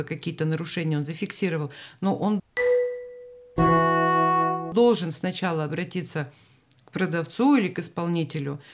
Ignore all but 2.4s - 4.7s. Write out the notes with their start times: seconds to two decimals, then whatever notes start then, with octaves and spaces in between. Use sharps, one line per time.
2.57 B4
3.58 E3 F#4